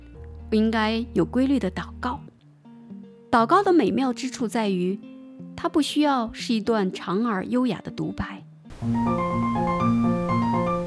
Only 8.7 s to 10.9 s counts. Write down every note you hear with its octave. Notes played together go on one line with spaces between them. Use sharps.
A#2
A#5
F3 D6
C6
A#2 C6
C6
F3 G#5
C6
A#2 D6
F3
A#2 C6
A#5
F3 C6
D6